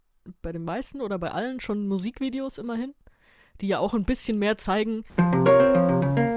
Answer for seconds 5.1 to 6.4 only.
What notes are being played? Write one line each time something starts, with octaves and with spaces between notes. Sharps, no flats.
F3
C3
F4 A#4 C#5
C4
F3
C3
C#3
A#3